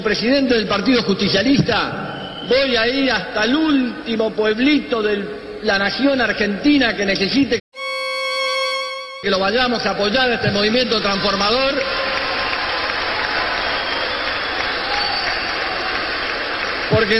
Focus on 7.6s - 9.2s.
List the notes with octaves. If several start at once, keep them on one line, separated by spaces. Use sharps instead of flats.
C5 C#6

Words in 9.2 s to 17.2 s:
que lo vayamos a apoyar este movimiento transformador. Porque